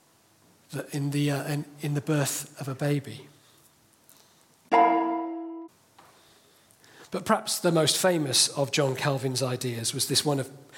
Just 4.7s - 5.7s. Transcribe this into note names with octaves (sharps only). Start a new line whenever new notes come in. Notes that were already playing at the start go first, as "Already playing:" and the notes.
E4 F5 A#5 B5